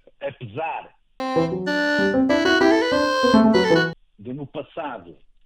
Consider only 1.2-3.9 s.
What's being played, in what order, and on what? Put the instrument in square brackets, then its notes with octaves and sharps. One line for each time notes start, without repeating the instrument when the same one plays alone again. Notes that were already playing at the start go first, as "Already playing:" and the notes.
Already playing: [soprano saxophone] C4
[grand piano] E3
F#3
[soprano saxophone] D4
[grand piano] G3
C4
[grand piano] D4 [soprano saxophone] E4
[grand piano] E4 [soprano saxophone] F#4
[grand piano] E4 [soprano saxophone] G4
[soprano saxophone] A4
B4
[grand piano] D4 [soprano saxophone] C5
[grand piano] B3
A3
A3
[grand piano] F#3 [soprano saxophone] B4
[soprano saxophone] A4
[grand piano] E3
[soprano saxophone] F#4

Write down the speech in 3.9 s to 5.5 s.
de no passado